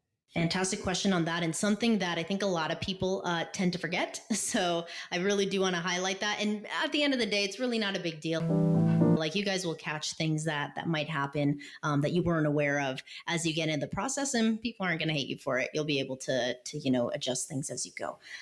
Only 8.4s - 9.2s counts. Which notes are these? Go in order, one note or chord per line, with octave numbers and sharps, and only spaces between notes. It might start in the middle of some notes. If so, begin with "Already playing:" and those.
Already playing: E3
G3 D4
A2
F3 A#3 D4